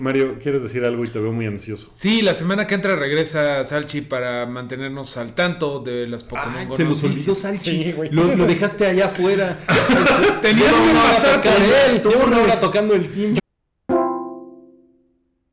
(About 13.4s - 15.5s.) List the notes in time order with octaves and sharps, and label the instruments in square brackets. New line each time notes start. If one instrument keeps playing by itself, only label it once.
[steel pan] C4 E4 F4